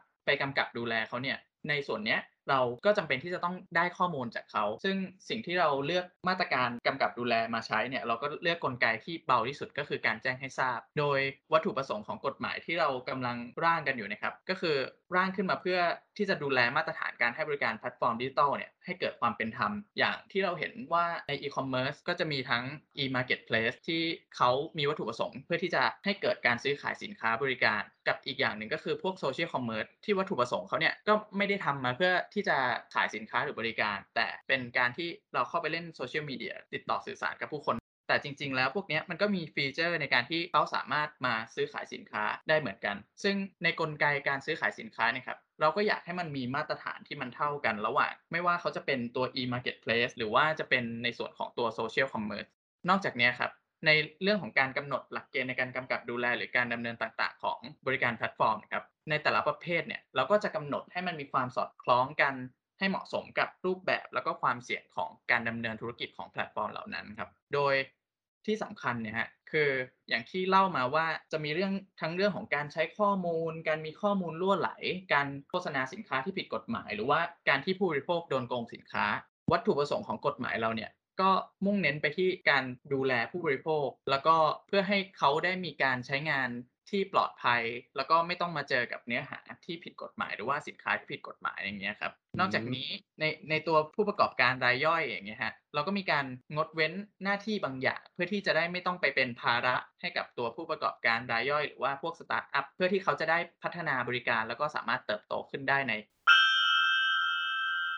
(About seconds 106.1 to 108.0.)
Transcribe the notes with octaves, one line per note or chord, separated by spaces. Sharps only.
E6 F6 G6 E7 F#7 G7